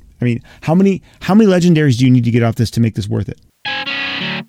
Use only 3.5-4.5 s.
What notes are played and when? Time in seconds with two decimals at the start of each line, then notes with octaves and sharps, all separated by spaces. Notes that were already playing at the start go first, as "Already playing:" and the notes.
3.66 C4 G#5
3.87 B3 C#4
4.21 D2 F#3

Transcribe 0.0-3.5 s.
I mean, how many how many legendaries do you need to get off this to make this worth it?